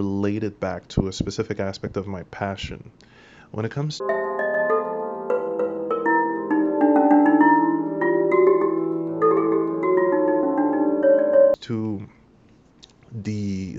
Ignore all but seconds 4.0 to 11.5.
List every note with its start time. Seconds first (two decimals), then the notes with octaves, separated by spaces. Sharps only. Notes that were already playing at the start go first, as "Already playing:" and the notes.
Already playing: C3 G#3 C4
4.09 F3 E5
4.24 B3
4.39 B3 D#5
4.54 F3 D#5
4.69 A#3 A4
4.85 F3
5.00 G4
5.15 F3
5.30 E3 B4
5.45 G#3
5.59 G#2 B4
5.75 B3
5.90 G#3 A#4
6.05 G#3 E4
6.20 C3
6.36 G#3
6.50 G3 D#4
6.65 D3
6.81 D3 D4
6.95 D3 C#4
7.11 E3 D4
7.26 E3 D#4
7.41 E3 E4
7.56 G#3
7.71 G3
7.86 G3
8.01 G3 F4
8.16 D#3
8.31 E3 F#4
8.47 E3 G4
8.61 E3 G4
8.77 E3
8.92 E3
9.07 A2
9.22 E3 A4
9.31 G4
9.37 G#3 G#4
9.52 G#3 G4
9.67 F#2
9.82 F#2 F#4
9.97 F#2 F4
10.12 A3 D#4
10.27 F3 D#4
10.43 A3 C#4
10.57 G2 D4
10.73 G3 D#4
10.88 G3
11.03 C4 C#5
11.18 C4 D5
11.33 C#3 C#5